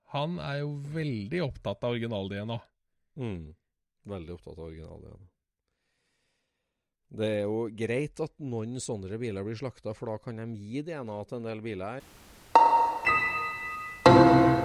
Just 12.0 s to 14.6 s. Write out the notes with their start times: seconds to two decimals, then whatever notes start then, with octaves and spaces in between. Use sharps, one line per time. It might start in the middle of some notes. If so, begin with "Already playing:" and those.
12.55 A#5
13.05 D#6 B6 E7
14.06 C#2 A2 C3 F3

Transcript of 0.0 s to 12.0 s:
Han er jo veldig opptatt av original-DNA. mm, Veldig opptatt av originalen. Det er jo greit at noen sånne biler blir slakta, for da kan de gi DNA til en del biler.